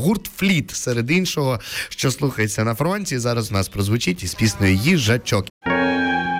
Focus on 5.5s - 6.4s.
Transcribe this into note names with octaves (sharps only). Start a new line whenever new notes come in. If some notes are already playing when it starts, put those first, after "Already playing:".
F2 A#4 C#5 G5 G#5